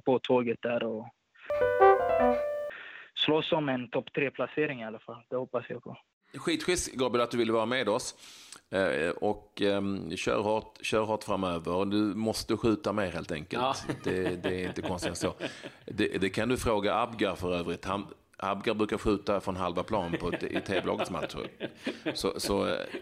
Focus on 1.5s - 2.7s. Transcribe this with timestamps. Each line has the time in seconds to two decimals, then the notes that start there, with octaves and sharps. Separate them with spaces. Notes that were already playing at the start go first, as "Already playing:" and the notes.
Already playing: D5
1.61 B4
1.80 G4 C5
2.00 F5
2.09 E5
2.20 B3 D5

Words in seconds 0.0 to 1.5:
på tåget där och